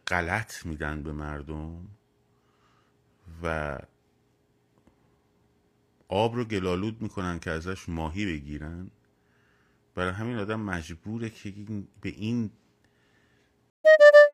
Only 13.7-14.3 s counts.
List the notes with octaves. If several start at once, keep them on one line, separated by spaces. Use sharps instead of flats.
D#5
D5
D5